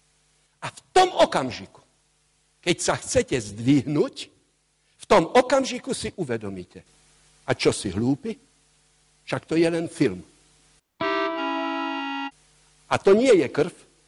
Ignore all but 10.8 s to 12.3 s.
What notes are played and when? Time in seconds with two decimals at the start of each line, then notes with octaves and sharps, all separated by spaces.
11.01 D#4 E4 G4
11.36 C#4 A#5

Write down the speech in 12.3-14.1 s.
A to nie je krv,